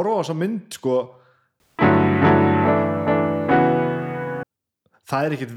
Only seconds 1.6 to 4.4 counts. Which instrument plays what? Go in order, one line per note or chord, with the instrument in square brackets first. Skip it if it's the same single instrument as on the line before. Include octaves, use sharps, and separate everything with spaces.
[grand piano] G2 D3 F#3 A3 E4
G2 D3 F#3 A3 E4
E3 A3 D4
E3 A3 D4
C#3 E3 B3 F#4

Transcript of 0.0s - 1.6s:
horfa á þessa mynd sko,